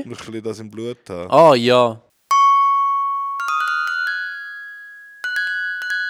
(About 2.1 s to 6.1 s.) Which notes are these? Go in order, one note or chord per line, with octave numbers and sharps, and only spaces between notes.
C#6
F6
D#6
F#6
F6
F#6
G#6
F#6
G#6
F#6
F#6
G#6